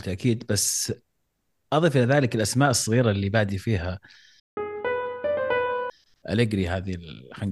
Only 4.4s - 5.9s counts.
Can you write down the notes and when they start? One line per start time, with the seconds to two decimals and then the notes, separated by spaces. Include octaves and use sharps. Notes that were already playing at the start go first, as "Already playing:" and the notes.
4.57 G#4
4.84 B4
5.24 D5
5.37 C5
5.50 B4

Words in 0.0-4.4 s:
تأكيد بس أضف إلى ذلك الأسماء الصغيرة اللي بادي فيها